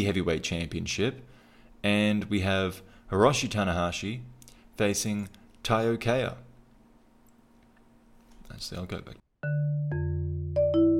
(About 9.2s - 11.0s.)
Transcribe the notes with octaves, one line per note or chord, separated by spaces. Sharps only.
D3
F2
D5
E4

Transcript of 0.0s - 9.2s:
Heavyweight Championship, and we have Hiroshi Tanahashi facing Taiyo Kea. Actually, I'll go back